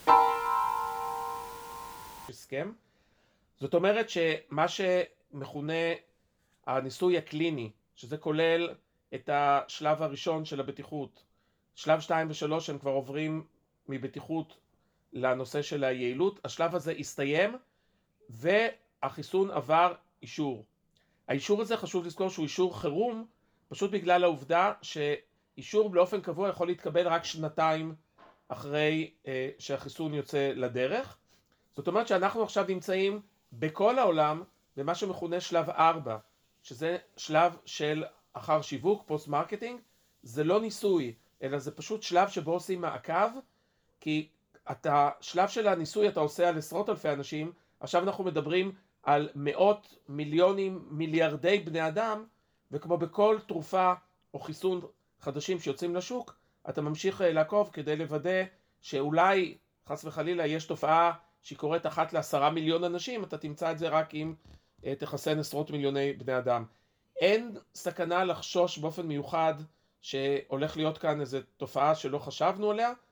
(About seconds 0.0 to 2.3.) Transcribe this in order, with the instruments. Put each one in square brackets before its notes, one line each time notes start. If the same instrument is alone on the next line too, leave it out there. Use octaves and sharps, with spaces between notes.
[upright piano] A#4 G5 A5 B5 C6 E6